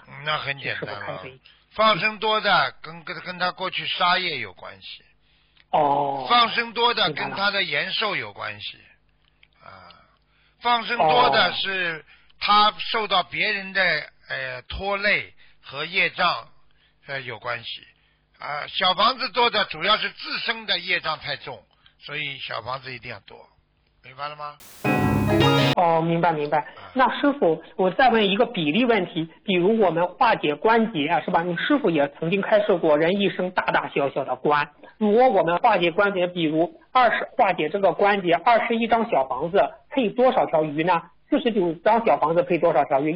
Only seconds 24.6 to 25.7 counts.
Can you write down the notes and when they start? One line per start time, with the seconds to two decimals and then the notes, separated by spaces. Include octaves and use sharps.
24.85 B2 D3 G#3 C4 D#7
24.98 G#1 C#2
25.28 E4 G#4 D#5
25.41 C#3 A#4 G#5 D#6
25.58 B3 D#5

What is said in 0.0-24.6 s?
嗯那很简单了。放生多的跟跟跟他过去杀业有关系，哦，放生多的跟他的延寿有关系，啊，放生多的哦。是他受到别人的呃拖累和业障呃有关系，啊，小房子多的主要是自身的业障太重，所以小房子一定要多，明白了吗？